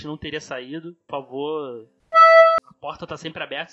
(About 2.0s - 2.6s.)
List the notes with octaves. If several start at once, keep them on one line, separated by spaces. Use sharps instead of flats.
E5